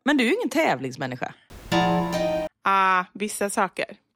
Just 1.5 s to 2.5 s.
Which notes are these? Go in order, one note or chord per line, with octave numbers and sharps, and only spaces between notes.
F3 E4 G#4 D5 F#5 A#5
D#4 D#5 G5